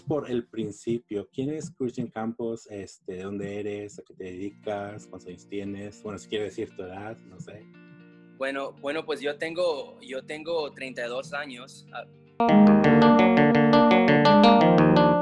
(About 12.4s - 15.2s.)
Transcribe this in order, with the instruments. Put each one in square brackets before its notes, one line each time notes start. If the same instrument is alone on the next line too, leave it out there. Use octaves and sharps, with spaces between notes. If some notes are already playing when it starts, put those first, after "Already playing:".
Already playing: [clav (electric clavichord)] A#3
[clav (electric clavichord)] D#3 [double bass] G#3
[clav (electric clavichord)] D#2
[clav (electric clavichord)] D3 [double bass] A#3
[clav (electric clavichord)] D4
[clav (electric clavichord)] F#3 [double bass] A#3
[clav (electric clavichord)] D3
D3
D4
F#3
D3
[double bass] G#3 [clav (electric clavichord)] D4
[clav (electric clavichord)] A#3
[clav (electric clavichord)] D#3 [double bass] F3
[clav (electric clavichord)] D#2
D4